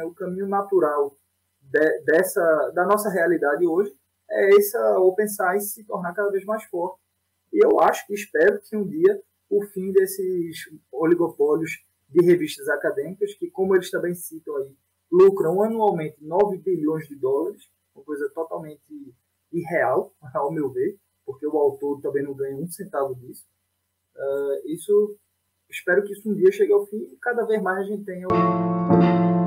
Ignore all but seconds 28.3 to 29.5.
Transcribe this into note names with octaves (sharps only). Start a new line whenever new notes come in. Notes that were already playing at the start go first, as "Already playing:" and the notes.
Already playing: A2 F3 A3 C#6
A2 F3 A3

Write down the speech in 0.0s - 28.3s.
O caminho natural de, dessa, da nossa realidade hoje é essa Open Science se tornar cada vez mais forte. E eu acho que espero que um dia o fim desses oligopólios de revistas acadêmicas, que, como eles também citam aí, lucram anualmente 9 bilhões de dólares, uma coisa totalmente irreal, ao meu ver, porque o autor também não ganha um centavo disso. Uh, isso, espero que isso um dia chegue ao fim e cada vez mais a gente tenha